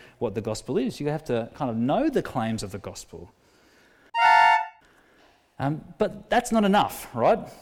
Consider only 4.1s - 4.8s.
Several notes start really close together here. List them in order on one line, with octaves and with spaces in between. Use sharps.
A#5 F5 F#5 A5